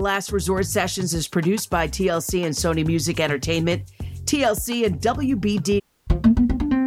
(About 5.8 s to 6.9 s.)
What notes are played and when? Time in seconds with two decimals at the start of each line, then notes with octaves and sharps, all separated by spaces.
6.10 F3
6.24 A3
6.37 B3
6.50 C4
6.60 D4
6.71 C4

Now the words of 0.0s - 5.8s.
Last Resort Sessions is produced by TLC and Sony Music Entertainment. TLC and WBD